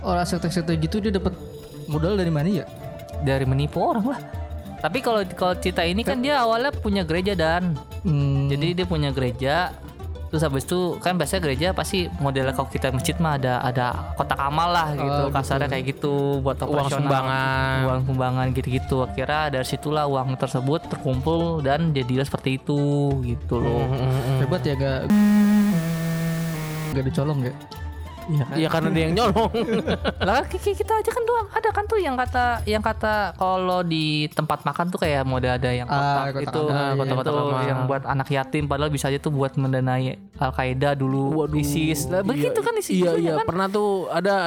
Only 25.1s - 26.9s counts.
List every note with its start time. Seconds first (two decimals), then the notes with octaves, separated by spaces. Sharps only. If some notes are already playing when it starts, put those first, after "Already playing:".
Already playing: G#3
25.73 E3
26.54 D#3